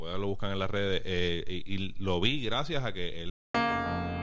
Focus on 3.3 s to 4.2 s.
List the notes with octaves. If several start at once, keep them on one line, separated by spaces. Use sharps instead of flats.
C#3 A#3
F1
F2